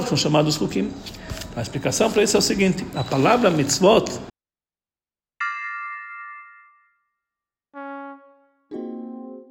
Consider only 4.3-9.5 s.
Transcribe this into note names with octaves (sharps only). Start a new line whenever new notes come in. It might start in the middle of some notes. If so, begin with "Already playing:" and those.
D6 F6 A6 A#6 C7 E7
C#4
A#3 C4 D#4 F4 F#4 G#4 D#5